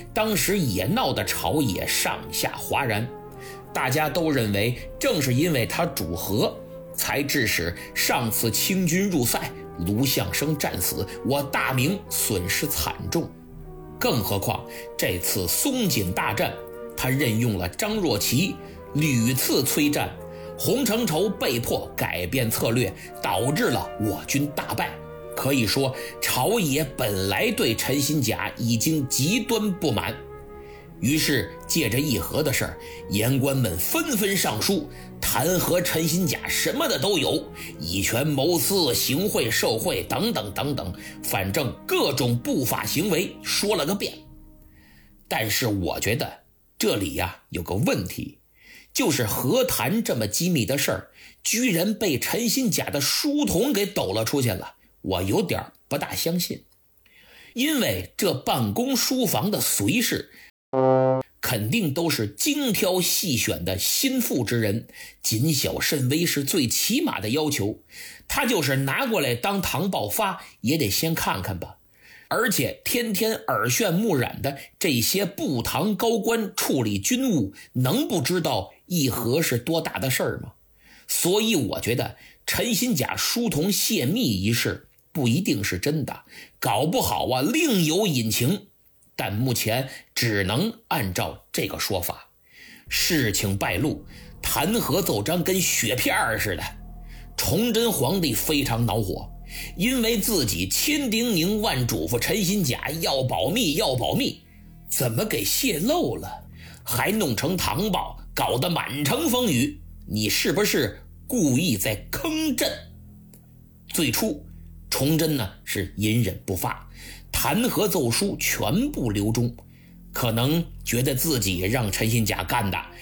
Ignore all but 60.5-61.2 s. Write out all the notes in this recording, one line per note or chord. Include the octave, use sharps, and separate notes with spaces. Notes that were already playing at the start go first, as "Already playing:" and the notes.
C3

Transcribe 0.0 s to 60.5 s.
当时也闹得朝野上下哗然，大家都认为正是因为他主和，才致使上次清军入塞，卢象升战死，我大明损失惨重。更何况这次松锦大战，他任用了张若琪，屡次催战，洪承畴被迫改变策略，导致了我军大败。可以说，朝野本来对陈新甲已经极端不满，于是借着议和的事儿，言官们纷纷上书弹劾陈新甲，什么的都有，以权谋私、行贿受贿等等等等，反正各种不法行为说了个遍。但是我觉得这里呀有个问题，就是和谈这么机密的事儿，居然被陈新甲的书童给抖了出去了，我有点不大相信。因为这办公书房的随侍，